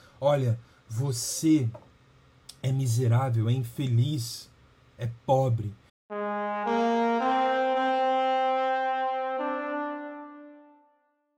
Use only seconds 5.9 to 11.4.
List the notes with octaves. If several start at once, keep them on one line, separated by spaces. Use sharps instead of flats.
G#3
A#3
C4
C4
D4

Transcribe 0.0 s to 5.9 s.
Olha, você é miserável, é infeliz, é pobre.